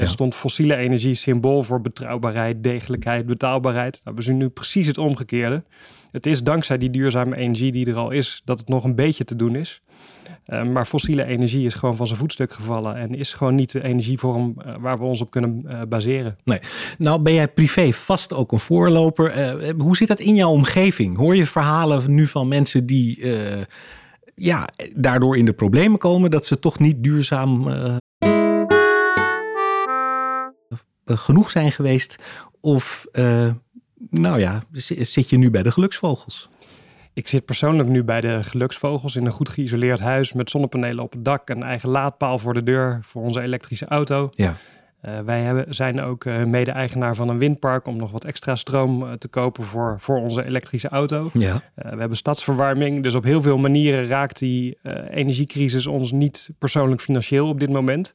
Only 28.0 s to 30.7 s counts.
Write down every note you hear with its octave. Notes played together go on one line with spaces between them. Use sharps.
G#3 E4
F#4 G#4
A4
G4
C4